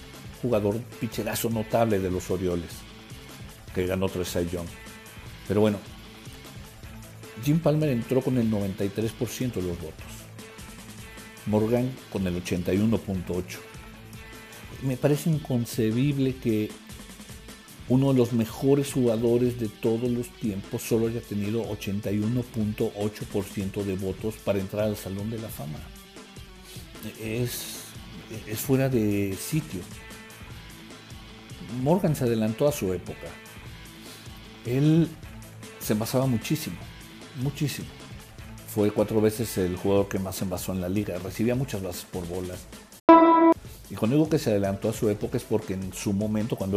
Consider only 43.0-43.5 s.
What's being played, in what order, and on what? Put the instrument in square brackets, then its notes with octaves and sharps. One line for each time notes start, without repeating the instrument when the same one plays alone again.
[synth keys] E4